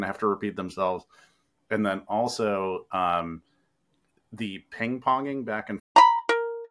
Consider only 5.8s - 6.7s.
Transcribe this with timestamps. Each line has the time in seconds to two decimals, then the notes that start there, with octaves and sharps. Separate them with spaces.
5.96 A#5 B5
6.29 A#4